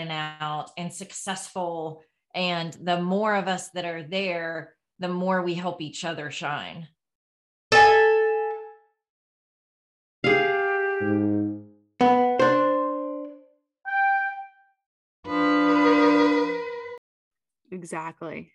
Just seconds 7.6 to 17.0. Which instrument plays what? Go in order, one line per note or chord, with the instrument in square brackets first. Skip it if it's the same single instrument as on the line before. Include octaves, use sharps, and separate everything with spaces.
[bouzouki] A4 E5 G#5
[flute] G4 [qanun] G#4 F5
[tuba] G#2
[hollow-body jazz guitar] B3
D4 C5
[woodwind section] G5
[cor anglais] F3 [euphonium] D4 [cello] B4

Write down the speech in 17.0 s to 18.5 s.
Exactly.